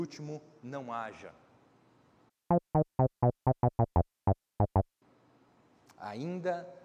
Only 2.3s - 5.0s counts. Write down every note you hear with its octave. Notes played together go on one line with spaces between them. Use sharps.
F3
D#3
C3
B2
C3
B2
A#2
F2
G2
G#2
G2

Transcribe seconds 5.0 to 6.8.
Ainda,